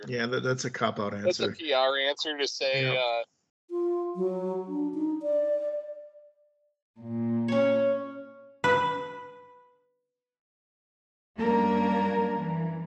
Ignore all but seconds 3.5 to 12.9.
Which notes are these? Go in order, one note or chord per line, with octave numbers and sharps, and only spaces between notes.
F4
F#3
D4
D#4
D5
A#2
C#4 C#5
B4
F#2 F#3 G3 A#3 D4 A#4
E3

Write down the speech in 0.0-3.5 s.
Yeah, that, that's a cop out answer. That's a. PR answer to say, Yeah. uh,